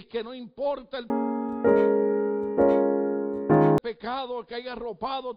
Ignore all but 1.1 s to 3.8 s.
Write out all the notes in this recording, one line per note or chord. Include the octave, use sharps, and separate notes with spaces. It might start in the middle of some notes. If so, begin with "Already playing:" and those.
Already playing: A#3 C#4 G#4
G#3 C#4 A#4
G#3 C#4 F4 A#4 C#5
D#3 G#3 C#4 F4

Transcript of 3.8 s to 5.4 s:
pecado que haya arropado